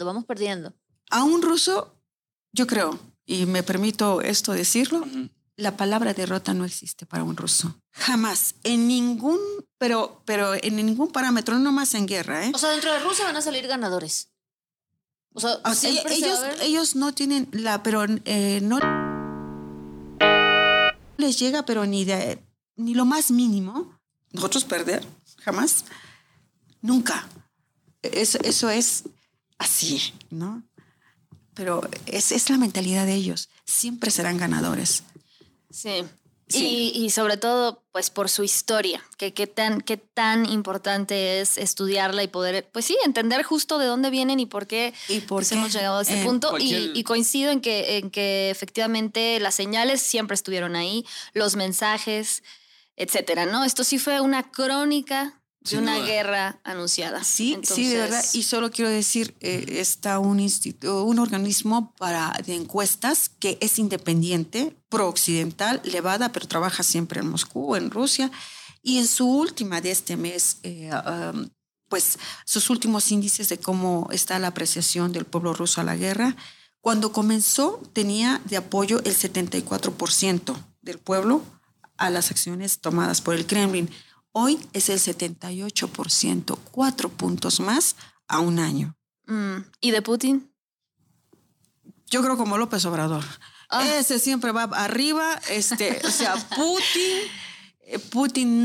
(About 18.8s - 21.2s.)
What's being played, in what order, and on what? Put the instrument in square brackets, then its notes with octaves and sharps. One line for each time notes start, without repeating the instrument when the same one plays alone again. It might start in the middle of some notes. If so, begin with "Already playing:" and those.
[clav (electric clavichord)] D2 D#5
[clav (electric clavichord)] D#3 G#3 [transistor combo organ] D#5 F#5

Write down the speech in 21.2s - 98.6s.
les llega, pero ni de, ni lo más mínimo. Nosotros perder, jamás, nunca. Eso, eso es así, ¿no? Pero es, es la mentalidad de ellos. Siempre serán ganadores. Sí. Sí. Y, y sobre todo, pues por su historia, que qué tan, qué tan importante es estudiarla y poder, pues sí, entender justo de dónde vienen y por qué, ¿Y por pues qué? hemos llegado a ese Eh, punto. cualquier- Y, y coincido en que, en que efectivamente las señales siempre estuvieron ahí, los mensajes, etcétera, ¿no? Esto sí fue una crónica de una duda. guerra anunciada. Sí, sí, de verdad. Y solo quiero decir, eh, está un, instituto, un organismo para, de encuestas que es independiente, pro-occidental, Levada, pero trabaja siempre en Moscú, en Rusia. Y en su última de este mes, eh, um, pues sus últimos índices de cómo está la apreciación del pueblo ruso a la guerra, cuando comenzó tenía de apoyo el 74% del pueblo a las acciones tomadas por el Kremlin. Hoy es el 78%, cuatro puntos más a un año. Mm, ¿Y de Putin? Yo creo como López Obrador. Ah. Ese siempre va arriba. Este, o sea, Putin, eh, Putin